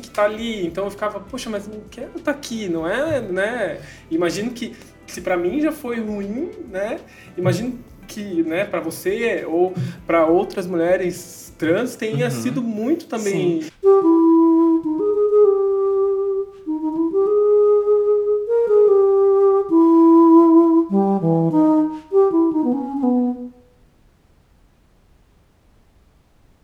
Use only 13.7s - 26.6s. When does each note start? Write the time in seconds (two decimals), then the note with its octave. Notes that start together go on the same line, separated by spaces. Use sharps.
13.84 G4
14.03 E4
14.85 D#4
14.99 G#4
15.14 G#4
15.30 G#4
15.45 G4
16.67 D#4
16.81 D#4
16.93 D#4
16.97 E4
17.12 G4
17.27 G#4
18.48 A#4
18.68 G#4
18.88 G4
19.70 E4
20.90 G3
21.21 E3
21.52 D#4
22.12 G4
22.32 E4
22.53 D#4
22.64 B3
22.73 C#4
22.97 C#4
23.03 B3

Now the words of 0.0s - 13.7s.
que estar ali. Então eu ficava, poxa, mas não quero estar aqui, não é, né? Imagino que se para mim já foi ruim, né? Imagino que, né, para você ou para outras mulheres trans tenha uhum. sido muito também Sim.